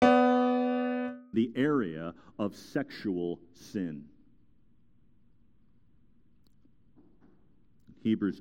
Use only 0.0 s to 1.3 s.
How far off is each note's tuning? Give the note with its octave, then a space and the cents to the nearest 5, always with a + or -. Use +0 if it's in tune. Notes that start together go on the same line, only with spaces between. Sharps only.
B3 +15 D5 -30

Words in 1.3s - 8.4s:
the area of sexual sin. Hebrews